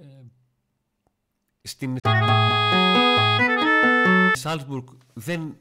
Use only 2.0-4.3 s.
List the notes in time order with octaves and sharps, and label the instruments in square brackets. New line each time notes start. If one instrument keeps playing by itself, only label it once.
[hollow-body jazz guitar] A2 [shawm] G#4
[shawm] F#4
G#4
[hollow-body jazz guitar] A2
A2
F#3
B3
A2
[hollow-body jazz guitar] B3 [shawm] B4
[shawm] A4
G#4
[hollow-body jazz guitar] D#4 [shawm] A4
[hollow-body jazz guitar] B3
F#3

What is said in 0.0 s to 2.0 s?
στην